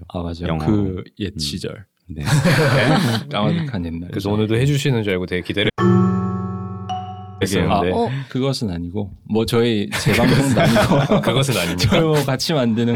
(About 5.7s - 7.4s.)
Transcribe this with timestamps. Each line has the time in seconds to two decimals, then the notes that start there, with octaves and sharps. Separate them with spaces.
5.78 G2 A#2 F#3 F4 F#4 A4
6.89 F#5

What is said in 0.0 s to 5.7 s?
아, 맞아요. 영어로. 그옛 시절. 네. 까마득한 옛날. 그래서 오늘도 해주시는 줄 알고 되게 기대를.